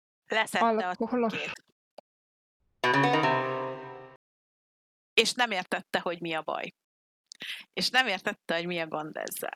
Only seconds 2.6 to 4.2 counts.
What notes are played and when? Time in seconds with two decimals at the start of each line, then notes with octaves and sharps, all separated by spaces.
2.84 B2
2.94 C#3
3.03 B3
3.13 D#3
3.23 C3